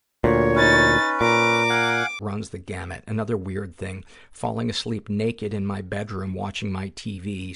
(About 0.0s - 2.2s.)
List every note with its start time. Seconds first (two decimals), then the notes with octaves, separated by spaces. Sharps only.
0.24 D2 A#2 C#5
0.55 C#4 D#4 B4 A6
1.21 A#2 A#5 D6
1.70 F5 F#5 G#5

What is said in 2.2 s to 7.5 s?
runs the gamut. Another weird thing, falling asleep naked in my bedroom watching my TV,